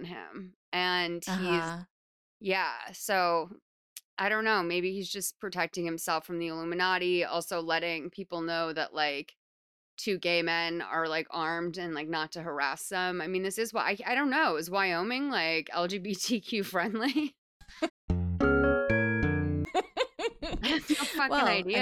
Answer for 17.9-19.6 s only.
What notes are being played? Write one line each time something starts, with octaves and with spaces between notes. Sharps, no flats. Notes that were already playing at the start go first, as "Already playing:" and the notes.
F2
C#2 B3 C#4 G#4 F6
C#5
A2 A#4 G#6 D7
F2 D3